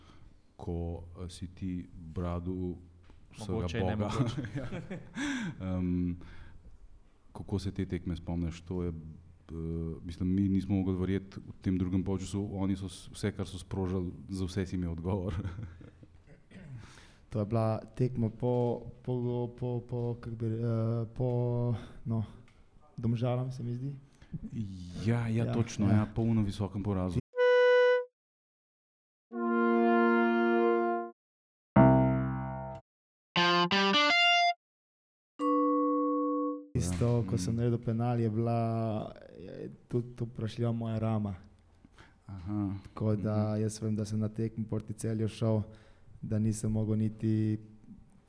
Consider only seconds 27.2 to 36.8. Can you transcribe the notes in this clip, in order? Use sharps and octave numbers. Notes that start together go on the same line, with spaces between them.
B4
A#3 F4
C2
F3
G3
D4
F5
D4 B4 C#6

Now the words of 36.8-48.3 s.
Tisto, ja. ko sem Mm. naredil penal, je bila je tudi tu vprašljiva moja rama. Aha. Tako da Mhm. jaz vem, da sem na tekmo proti celju šel, da nisem mogel niti